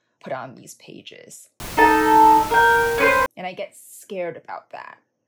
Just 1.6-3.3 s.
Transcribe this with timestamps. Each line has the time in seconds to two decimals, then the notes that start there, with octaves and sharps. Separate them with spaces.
1.77 D#4 A4 A5
2.51 A#4 G5
2.98 C#4 B4 C5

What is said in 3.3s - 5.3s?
And I get scared about that.